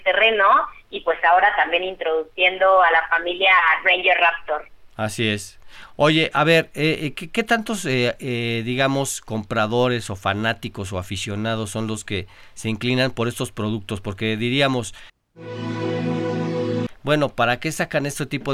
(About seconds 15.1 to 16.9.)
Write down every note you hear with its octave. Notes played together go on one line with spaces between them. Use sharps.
A2 E3 B3 F#4 B4